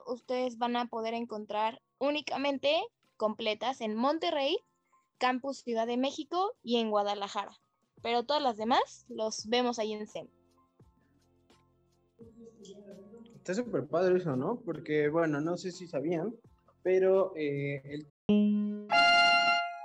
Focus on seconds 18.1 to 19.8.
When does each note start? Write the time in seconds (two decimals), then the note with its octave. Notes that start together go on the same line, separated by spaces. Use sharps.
18.29 G#3
18.92 F5 G#5 F6